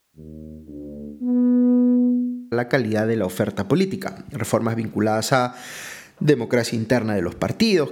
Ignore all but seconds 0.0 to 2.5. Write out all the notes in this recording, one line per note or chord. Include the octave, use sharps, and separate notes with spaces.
D#2
D2
B3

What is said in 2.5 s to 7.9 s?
la calidad de la oferta política. Reformas vinculadas a democracia interna de los partidos